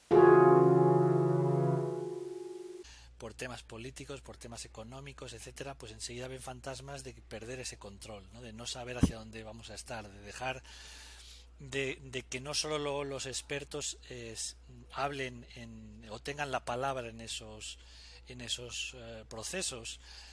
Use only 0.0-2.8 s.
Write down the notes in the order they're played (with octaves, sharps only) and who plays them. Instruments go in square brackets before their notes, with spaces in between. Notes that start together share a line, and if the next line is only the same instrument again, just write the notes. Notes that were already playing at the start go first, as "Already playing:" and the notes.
[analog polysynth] C#3 E3 [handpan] F4 F#4 G#4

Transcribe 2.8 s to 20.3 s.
por temas políticos, por temas económicos, etcétera, pues enseguida ven fantasmas de perder ese control, ¿no? de no saber hacia dónde vamos a estar, de dejar de, de que no solo los expertos hablen en, o tengan la palabra en esos en esos eh, procesos,